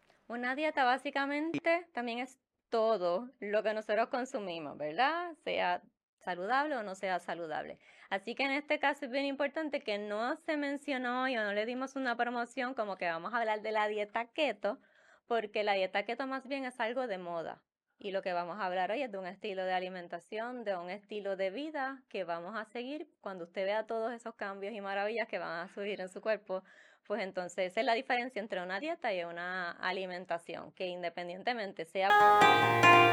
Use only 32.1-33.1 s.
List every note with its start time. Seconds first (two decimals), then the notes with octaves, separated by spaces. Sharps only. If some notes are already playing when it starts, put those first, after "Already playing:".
Already playing: G#4
32.20 G#3
32.41 A#2 G4
32.62 A#2
32.83 A#2 F4
32.93 G4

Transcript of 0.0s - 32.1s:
Una dieta básicamente también es todo lo que nosotros consumimos, ¿verdad? Sea saludable o no sea saludable. Así que en este caso es bien importante que no se mencionó y no le dimos una promoción como que vamos a hablar de la dieta keto, porque la dieta keto más bien es algo de moda. Y lo que vamos a hablar hoy es de un estilo de alimentación, de un estilo de vida que vamos a seguir cuando usted vea todos esos cambios y maravillas que van a surgir en su cuerpo. Pues entonces esa es la diferencia entre una dieta y una alimentación, que independientemente sea